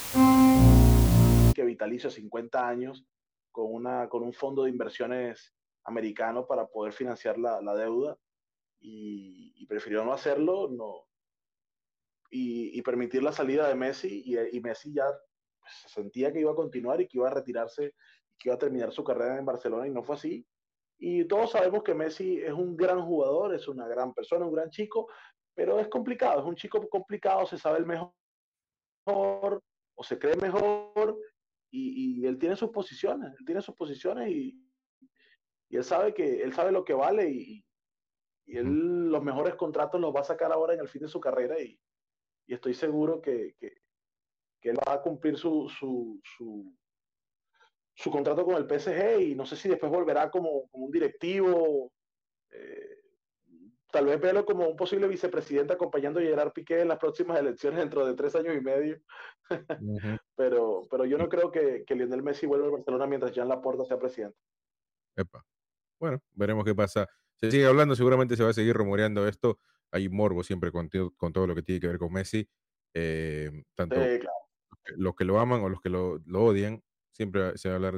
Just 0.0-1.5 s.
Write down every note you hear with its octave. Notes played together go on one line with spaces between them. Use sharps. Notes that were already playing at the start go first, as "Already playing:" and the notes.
C4
A#1
A#1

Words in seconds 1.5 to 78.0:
que vitalicio, 50 años, con, una, con un fondo de inversiones americano para poder financiar la, la deuda y, prefirió no hacerlo no, y, y, permitir la salida de Messi y, y Messi ya pues, se sentía que iba a continuar y que iba a retirarse y que iba a terminar su carrera en Barcelona y no fue así. Y todos sabemos que Messi es un gran jugador, es una gran persona, un gran chico, pero es complicado, es un chico complicado, se sabe el mejor o se cree mejor y, él tiene sus posiciones, él tiene sus posiciones y, él sabe que él sabe lo que vale y, él los mejores contratos los va a sacar ahora en el fin de su carrera y, estoy seguro que, él va a cumplir su, su, su, contrato con el PSG y no sé si después volverá como, como un directivo. Eh, tal vez verlo como un posible vicepresidente acompañando a Gerard Piqué en las próximas elecciones dentro de tres años y medio. pero, pero yo no creo que, que, Lionel Messi vuelva a Barcelona mientras Jean Laporta sea presidente. Epa. Bueno, veremos qué pasa. Se sigue hablando, seguramente se va a seguir rumoreando esto. Hay morbo siempre con, con todo lo que tiene que ver con Messi. Eh, tanto los que lo aman o los que lo, lo, odian, siempre se va a hablar